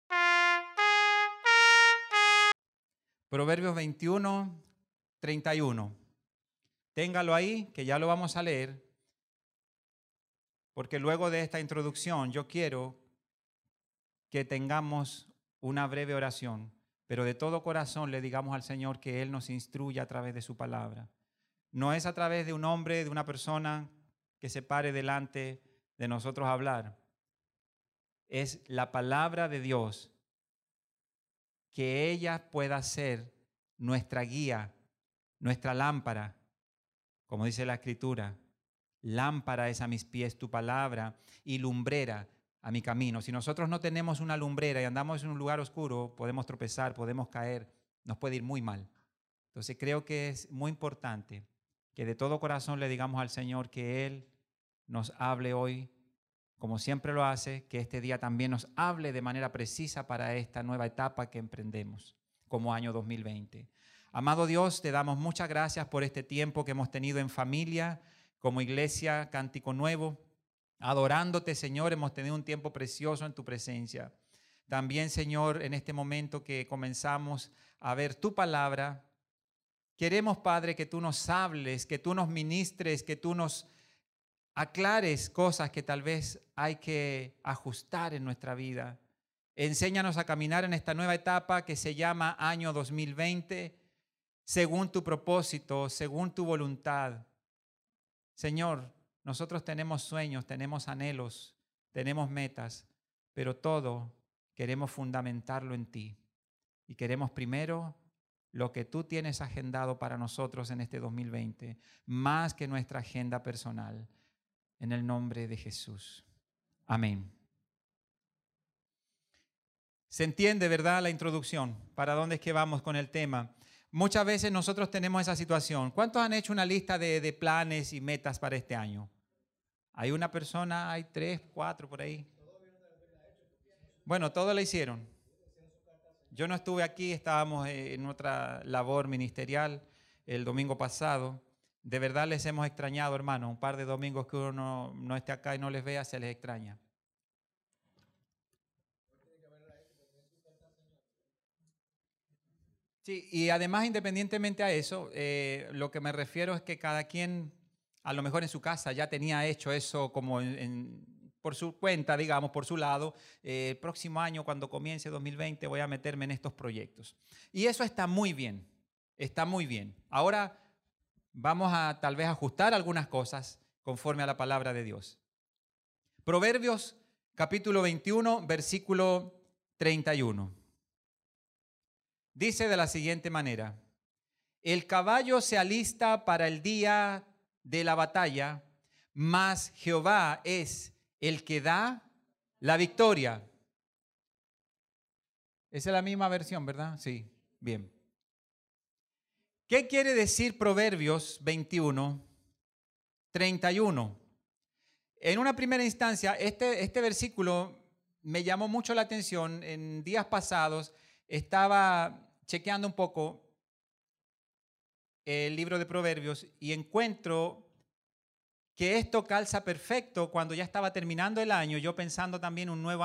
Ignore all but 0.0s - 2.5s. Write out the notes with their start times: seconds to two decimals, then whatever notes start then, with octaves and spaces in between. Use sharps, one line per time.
0.11 F4
0.78 G#4
1.46 A#4
2.13 G#4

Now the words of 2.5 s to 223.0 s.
Proverbios 21, 31. Téngalo ahí, que ya lo vamos a leer, porque luego de esta introducción yo quiero que tengamos una breve oración, pero de todo corazón le digamos al Señor que Él nos instruya a través de su palabra. No es a través de un hombre, de una persona que se pare delante de nosotros a hablar es la palabra de Dios, que ella pueda ser nuestra guía, nuestra lámpara, como dice la escritura. Lámpara es a mis pies tu palabra y lumbrera a mi camino. Si nosotros no tenemos una lumbrera y andamos en un lugar oscuro, podemos tropezar, podemos caer, nos puede ir muy mal. Entonces creo que es muy importante que de todo corazón le digamos al Señor que Él nos hable hoy como siempre lo hace, que este día también nos hable de manera precisa para esta nueva etapa que emprendemos como año 2020. Amado Dios, te damos muchas gracias por este tiempo que hemos tenido en familia, como iglesia Cántico Nuevo. Adorándote, Señor, hemos tenido un tiempo precioso en tu presencia. También, Señor, en este momento que comenzamos a ver tu palabra, queremos, Padre, que tú nos hables, que tú nos ministres, que tú nos aclares cosas que tal vez hay que ajustar en nuestra vida. Enséñanos a caminar en esta nueva etapa que se llama año 2020, según tu propósito, según tu voluntad. Señor, nosotros tenemos sueños, tenemos anhelos, tenemos metas, pero todo queremos fundamentarlo en ti. Y queremos primero lo que tú tienes agendado para nosotros en este 2020, más que nuestra agenda personal en el nombre de Jesús. Amén. Se entiende, ¿verdad? La introducción. ¿Para dónde es que vamos con el tema? muchas veces nosotros tenemos esa situación. ¿Cuántos han hecho una lista de, de planes y metas para este año? Hay una persona, hay tres, cuatro por ahí. Bueno, todos la hicieron. Yo no estuve aquí, estábamos en otra labor ministerial el domingo pasado. De verdad les hemos extrañado, hermano. Un par de domingos que uno no, no esté acá y no les vea, se les extraña. Sí, y además, independientemente a eso, eh, lo que me refiero es que cada quien, a lo mejor en su casa, ya tenía hecho eso como por su cuenta, digamos, por su lado. Eh, el próximo año, cuando comience 2020, voy a meterme en estos proyectos. Y eso está muy bien, está muy bien. Ahora vamos a tal vez ajustar algunas cosas conforme a la palabra de Dios. Proverbios capítulo 21, versículo 31. Dice de la siguiente manera, el caballo se alista para el día de la batalla, mas Jehová es el que da la victoria. Esa es la misma versión, ¿verdad? Sí, bien. ¿Qué quiere decir Proverbios 21, 31? En una primera instancia, este, este versículo me llamó mucho la atención. En días pasados estaba chequeando un poco el libro de Proverbios y encuentro que esto calza perfecto cuando ya estaba terminando el año, yo pensando también un nuevo